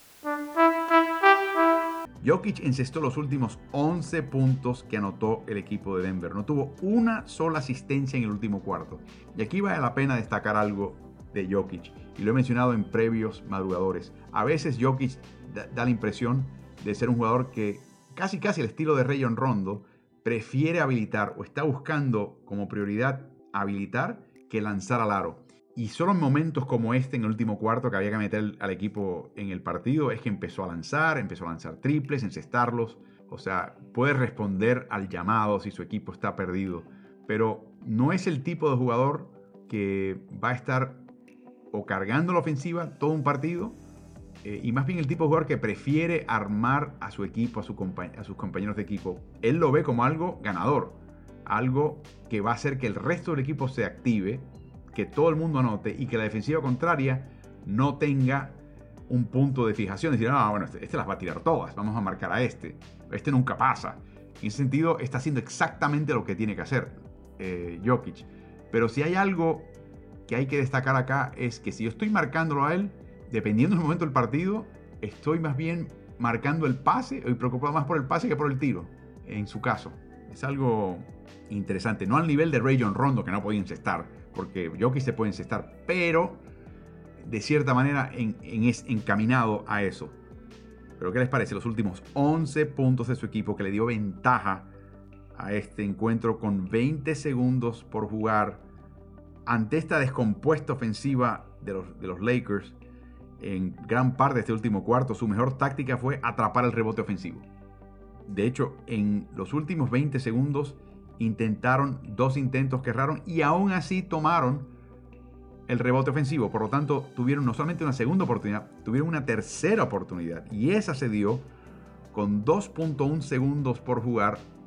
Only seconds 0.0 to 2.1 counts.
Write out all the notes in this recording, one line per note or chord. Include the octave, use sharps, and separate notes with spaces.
D4
E4
E4
G4
E4